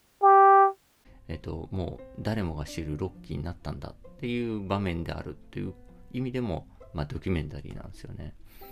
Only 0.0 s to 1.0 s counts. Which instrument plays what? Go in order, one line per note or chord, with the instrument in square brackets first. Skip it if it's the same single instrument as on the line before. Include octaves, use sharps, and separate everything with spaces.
[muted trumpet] G4